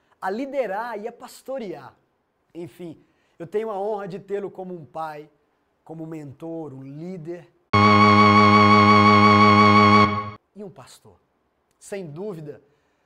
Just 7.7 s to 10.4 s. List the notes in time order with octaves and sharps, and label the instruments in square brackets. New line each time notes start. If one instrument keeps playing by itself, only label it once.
[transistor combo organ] G#2 C#6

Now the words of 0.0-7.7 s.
a liderar e a pastorear. Enfim, eu tenho a honra de tê-lo como um pai, como um mentor, um líder